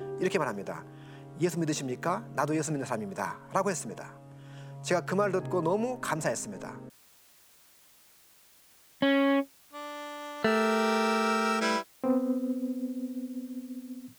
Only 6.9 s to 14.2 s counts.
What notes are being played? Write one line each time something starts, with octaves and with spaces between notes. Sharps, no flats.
C#4
D4
A3 G4 A#4 E6
G3 E4 B4
B3 C4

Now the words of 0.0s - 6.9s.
이렇게 말합니다. 예수 믿으십니까? 나도 예수 믿는 사람입니다. 라고 했습니다. 제가 그말 듣고 너무 감사했습니다.